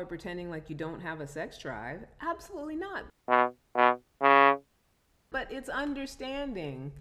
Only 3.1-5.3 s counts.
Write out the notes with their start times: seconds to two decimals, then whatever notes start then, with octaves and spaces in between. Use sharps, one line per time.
3.29 B2
3.75 B2
4.22 C#3